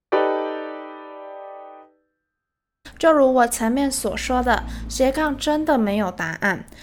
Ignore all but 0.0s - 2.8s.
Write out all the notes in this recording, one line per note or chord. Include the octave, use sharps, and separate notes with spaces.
D#4 G4 A4 B4 D5